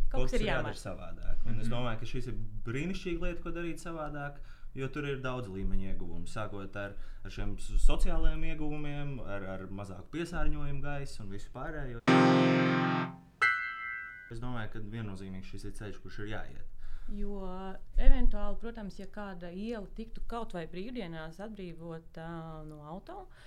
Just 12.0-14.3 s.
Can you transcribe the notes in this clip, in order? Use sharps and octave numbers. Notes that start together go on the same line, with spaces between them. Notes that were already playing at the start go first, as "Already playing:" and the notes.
C3 D#3 F3 C4
E6 F#6 G6 B6 C7